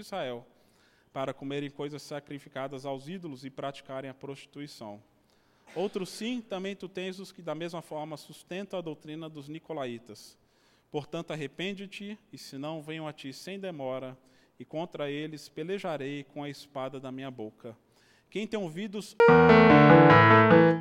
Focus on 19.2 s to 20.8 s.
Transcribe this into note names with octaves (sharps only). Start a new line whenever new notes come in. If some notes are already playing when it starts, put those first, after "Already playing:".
Already playing: A#4
E2
A3
D3
E3
A2
A3
E3